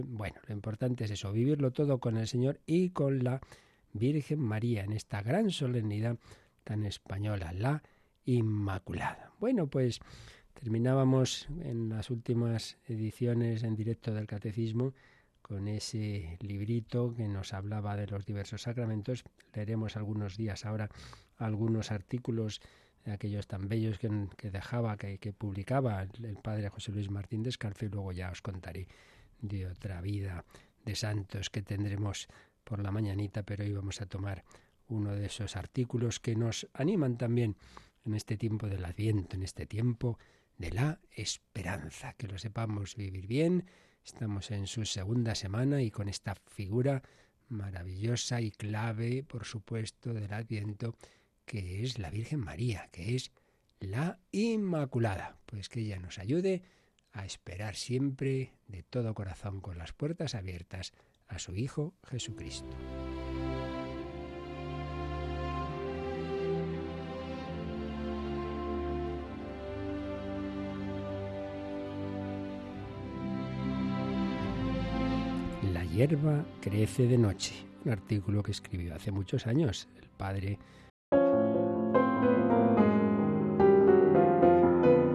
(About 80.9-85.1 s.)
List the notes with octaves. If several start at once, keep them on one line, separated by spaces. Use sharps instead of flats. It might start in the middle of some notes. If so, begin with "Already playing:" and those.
F3 C#4 C#5
A2
F3
A2
F3 C4 C5
A2
B3 B4
F3
A#3 A#4
A2
F#2 G#3 G#4
F#2
D#3
F#3
F#2 G3 G4
F#2
F#3 F#4
D#3
F3 F4
F#3
F2 F3 F4
F2
D3 B3 B4